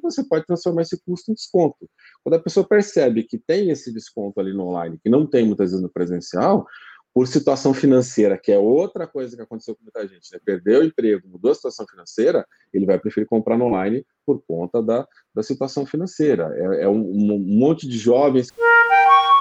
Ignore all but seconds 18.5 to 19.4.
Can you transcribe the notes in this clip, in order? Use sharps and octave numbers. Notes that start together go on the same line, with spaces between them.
A#4
G5
C#6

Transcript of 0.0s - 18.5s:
você pode transformar esse custo em desconto. Quando a pessoa percebe que tem esse desconto ali no online, que não tem muitas vezes no presencial, por situação financeira, que é outra coisa que aconteceu com muita gente, né? Perdeu o emprego, mudou a situação financeira, ele vai preferir comprar online por conta da, da situação financeira. É, é um, um, monte de jovens